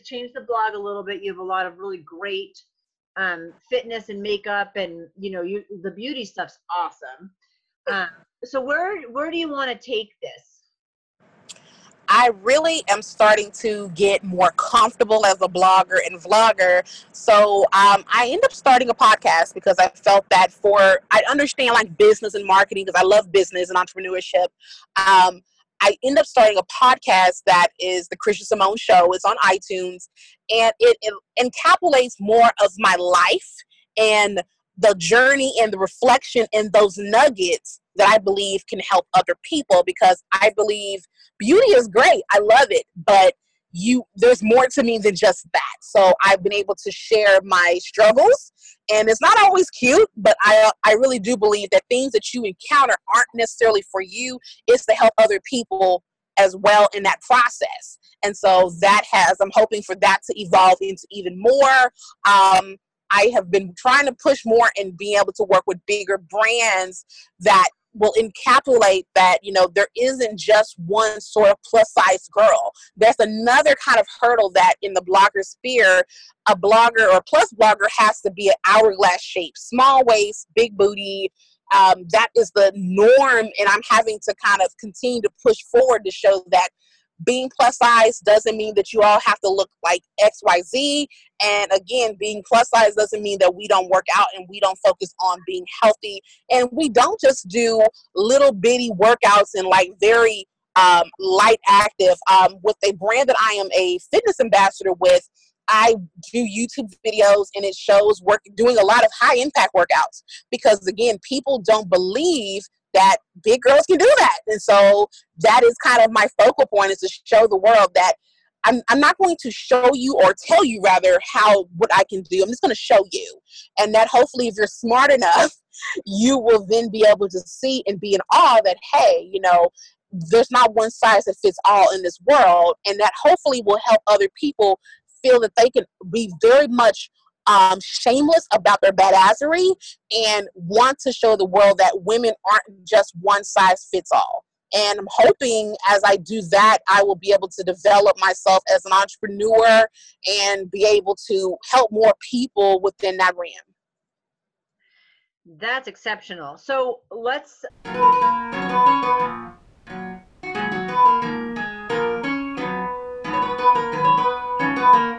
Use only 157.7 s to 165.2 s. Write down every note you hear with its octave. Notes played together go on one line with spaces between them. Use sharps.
A#2 F#3 A#4
B4
A#4
B4
A#3 A#4
F2 C#3 F#3 C#4 C#5
C#5
B3 B4
C#4 C#5
B3 B4
A#2 F3
A#2 F#3
F#4
A#2 F#3 G#3 G#4
F#3 F#4
B3 B4
A#3 A#4
G#2 F3 A#3 A#4
G#3 G#4
A#2 F3 A#3 A#4
C#4 C#5
F2 D#3 F#3 B3 B4
G#2 F3 B3 B4
C#5
B3 B4
B3 B4
A#3 A#4
G#2 D#3 F#3 B4
C#5
B3 B4
G#2 F3 C#4 C#5
B3 B4
A#3 A#4